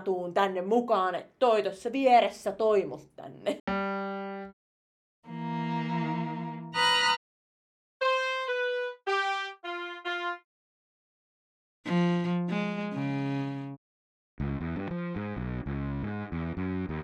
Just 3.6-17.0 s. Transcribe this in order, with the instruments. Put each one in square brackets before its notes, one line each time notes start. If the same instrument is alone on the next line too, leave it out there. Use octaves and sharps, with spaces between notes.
[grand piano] G3
[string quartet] E3 A#3
B4 A#5 B5 D#6 F6 F#6
[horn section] C5
B4
G4
F4
F4
[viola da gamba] F3
G#3
C#3
[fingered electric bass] C#2
E2
G2
F3
G#2
B1
C#2
G#2
E2
F#2
D#2